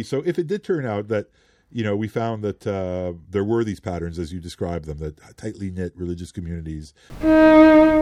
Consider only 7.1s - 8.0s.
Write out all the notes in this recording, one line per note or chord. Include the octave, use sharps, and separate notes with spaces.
D#4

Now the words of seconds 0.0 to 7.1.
So if it did turn out that you know we found that uh, there were these patterns as you described them, that tightly knit religious communities